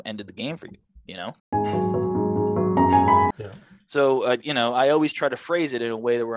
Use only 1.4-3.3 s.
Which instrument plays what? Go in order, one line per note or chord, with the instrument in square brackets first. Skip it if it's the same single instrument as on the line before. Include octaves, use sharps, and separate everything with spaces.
[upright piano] G#2 G#5
F#3
F#3
G#2
G#2
F#3
F#2 A#5
G#5
G#3
B5